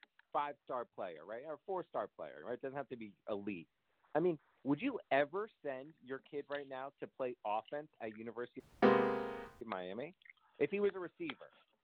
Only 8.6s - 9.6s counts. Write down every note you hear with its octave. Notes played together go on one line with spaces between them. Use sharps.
C3 G#3 A#3 B3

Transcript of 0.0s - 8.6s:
five star player, right, or four star player, right, doesn't have to be elite. I mean, would you ever send your kid right now to play offense at University